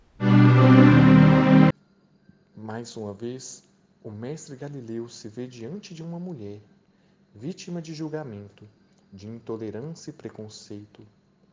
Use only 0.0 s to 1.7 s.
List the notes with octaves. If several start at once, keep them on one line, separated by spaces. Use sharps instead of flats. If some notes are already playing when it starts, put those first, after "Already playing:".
B2 G3 D4
C4
D#2 D#3 G3 C4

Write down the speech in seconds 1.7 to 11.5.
Mais uma vez, o mestre Galileu se vê diante de uma mulher, vítima de julgamento, de intolerância e preconceito.